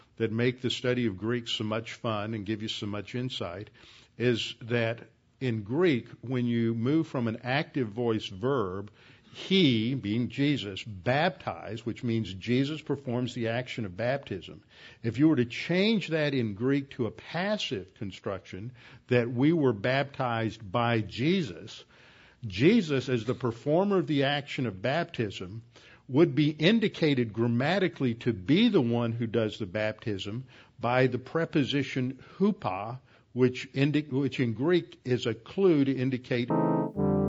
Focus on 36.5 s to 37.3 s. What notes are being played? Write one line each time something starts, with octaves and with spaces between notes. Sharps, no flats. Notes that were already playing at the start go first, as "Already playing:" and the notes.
Already playing: C#3 E3 A3 C4 D#4
F2 D3 G3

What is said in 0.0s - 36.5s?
that make the study of Greek so much fun and give you so much insight is that in Greek, when you move from an active voice verb he, being Jesus, baptized, which means Jesus performs the action of baptism. If you were to change that in Greek to a passive construction, that we were baptized by Jesus, Jesus, as the performer of the action of baptism, would be indicated grammatically to be the one who does the baptism by the preposition hupo, which, indi- which in Greek is a clue to indicate